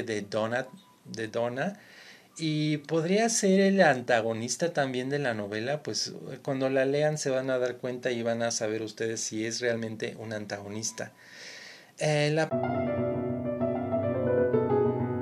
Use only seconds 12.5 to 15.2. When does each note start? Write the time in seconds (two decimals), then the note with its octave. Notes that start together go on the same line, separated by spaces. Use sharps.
12.51 B2 E5
12.63 F5
12.67 B2
12.74 E5
12.83 B2 D5
12.97 B2 D5
13.14 B2
13.29 B2
13.44 B2 D5
13.60 B2 E5
13.75 B2 F5
13.92 B2 E5
14.03 D5
14.07 B2
14.14 C5
14.23 B2 B4
14.37 B2 B4
14.53 B2 A4
14.69 B2 G#4
14.85 B2
15.00 B2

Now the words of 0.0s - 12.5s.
de Donna, de Donna y podría ser el antagonista también de la novela, pues cuando la lean se van a dar cuenta y van a saber ustedes si es realmente un antagonista. Eh, la